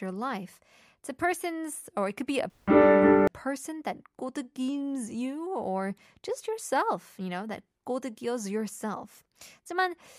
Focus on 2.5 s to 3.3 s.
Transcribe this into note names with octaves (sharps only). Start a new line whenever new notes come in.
G3 D4 A4
G3 D4 A4